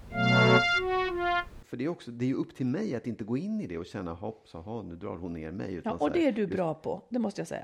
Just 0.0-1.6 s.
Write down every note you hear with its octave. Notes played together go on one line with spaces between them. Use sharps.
B2 F#3 A3 F5
F#4
F4